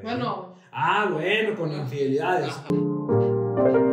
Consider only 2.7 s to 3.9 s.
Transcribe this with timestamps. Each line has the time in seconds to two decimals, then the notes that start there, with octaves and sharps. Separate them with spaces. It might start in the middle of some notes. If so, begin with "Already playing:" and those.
Already playing: D3 F3 G#3
3.09 A#2 G3 A#3
3.57 C3 G3 C4 D5
3.65 C5
3.74 A#4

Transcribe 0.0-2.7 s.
Bueno, Ah, bueno, con infidelidades, Ajá.